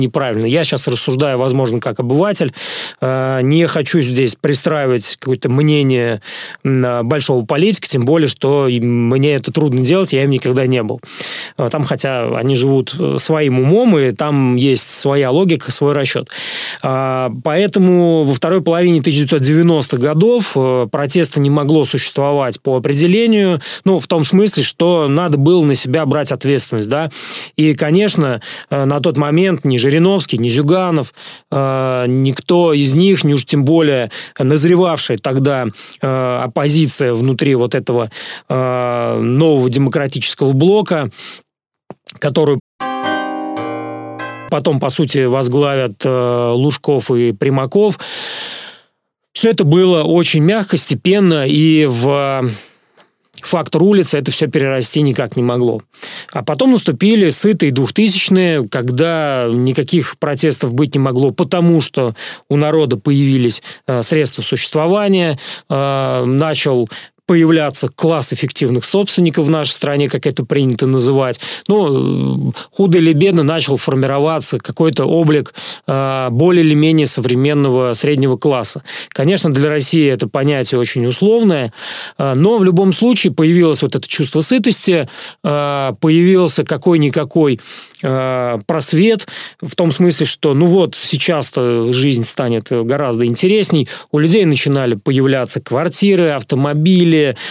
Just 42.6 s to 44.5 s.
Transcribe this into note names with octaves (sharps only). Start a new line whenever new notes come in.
C4 G4 C#5
G3 D#4 F#4 C6
A#2
C5 E5 G#5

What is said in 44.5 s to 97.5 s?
потом, по сути, возглавят Лужков и Примаков, все это было очень мягко, степенно, и в фактор улицы это все перерасти никак не могло. А потом наступили сытые двухтысячные, когда никаких протестов быть не могло, потому что у народа появились э, средства существования, э, начал появляться класс эффективных собственников в нашей стране, как это принято называть. Ну, худо или бедно начал формироваться какой-то облик э, более или менее современного среднего класса. Конечно, для России это понятие очень условное, э, но в любом случае появилось вот это чувство сытости, э, появился какой-никакой э, просвет в том смысле, что ну вот сейчас-то жизнь станет гораздо интересней, у людей начинали появляться квартиры, автомобили, автомобили,